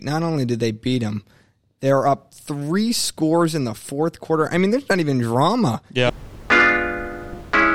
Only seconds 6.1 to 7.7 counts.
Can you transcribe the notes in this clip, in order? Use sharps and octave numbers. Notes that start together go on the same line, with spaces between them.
G#3 B3 D4 F4
G#3 C#4 E4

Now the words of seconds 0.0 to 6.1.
Not only did they beat them, they're up three scores in the fourth quarter. I mean, there's not even drama Yeah.